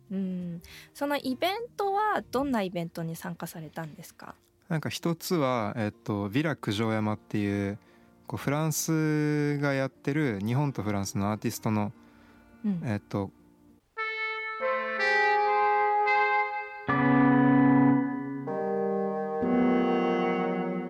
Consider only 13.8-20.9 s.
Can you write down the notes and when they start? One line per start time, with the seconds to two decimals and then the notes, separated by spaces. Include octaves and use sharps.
13.98 A4
14.61 A3 C5
14.99 G4 G#4
15.47 C5
16.06 C5
16.89 C#3 B3 D6
18.47 D#3 G3
19.41 F3 F#3 A3 B3 G4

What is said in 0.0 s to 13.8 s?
うん。そのイベントはどんなイベントに参加されたんですか？なんか一つは、えっと、ヴィラ九条山っていうこうフランスがやってる日本とフランスのアーティストの、うん。えっと、